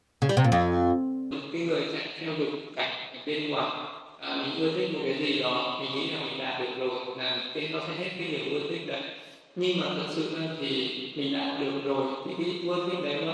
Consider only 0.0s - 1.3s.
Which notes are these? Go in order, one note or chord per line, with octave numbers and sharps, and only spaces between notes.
C#3
G3
C3
A#2
F2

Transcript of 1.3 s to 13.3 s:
cái người chạy theo dục cảnh bên ngoài à, mình ưa thích một cái gì đó mình nghĩ là mình đạt được rồi là cái nó sẽ hết cái điều ưa thích đấy. Nhưng mà thật sự thì mình đạt được rồi thì cái ưa thích đấy nó